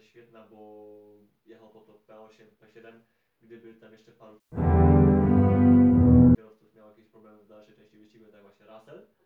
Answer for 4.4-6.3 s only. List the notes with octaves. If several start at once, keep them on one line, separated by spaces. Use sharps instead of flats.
E2 D3 G3
G2 F3 B3
F1 E2 B2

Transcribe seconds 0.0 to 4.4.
świetna, bo jechał po to P8, P7. Gdyby tam jeszcze paru